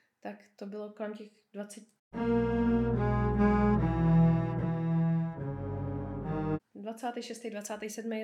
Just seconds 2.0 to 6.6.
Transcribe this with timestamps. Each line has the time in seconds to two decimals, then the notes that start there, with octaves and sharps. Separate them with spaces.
2.15 B1 B2 A#3
2.97 G#3
3.38 G#3
3.79 E3
4.60 E3
5.40 G1 G2 C#3
6.23 D#3